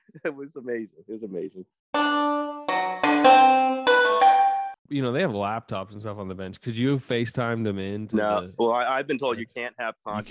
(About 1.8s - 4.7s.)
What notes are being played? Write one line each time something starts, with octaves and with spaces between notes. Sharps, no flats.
D4
F#3
D3
C4
B4
A3
G5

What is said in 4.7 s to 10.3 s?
You know they have laptops and stuff on the bench. Could you have FaceTimed them in? To No, the- well, I, I've been told you can't have contact.